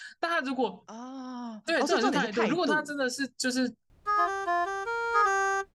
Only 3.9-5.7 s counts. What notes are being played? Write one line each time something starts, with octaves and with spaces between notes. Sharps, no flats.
G#4
F4
G4
F4
G4
A#4
G#4
G4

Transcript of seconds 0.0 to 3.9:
但他如果啊，对，这是态度。如果他真的是就是